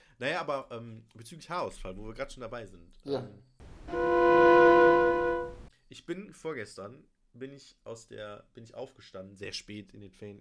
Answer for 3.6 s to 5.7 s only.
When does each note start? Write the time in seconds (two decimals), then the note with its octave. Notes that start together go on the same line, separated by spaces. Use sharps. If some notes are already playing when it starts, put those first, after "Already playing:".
3.93 F4 B4